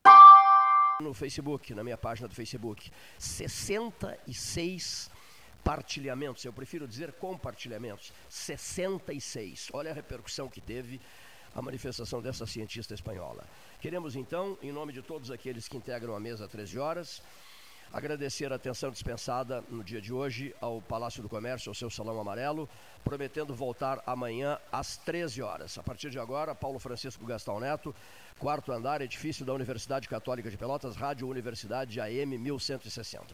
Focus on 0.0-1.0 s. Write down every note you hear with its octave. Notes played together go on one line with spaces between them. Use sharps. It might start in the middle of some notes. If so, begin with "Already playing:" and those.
G5 C6 D6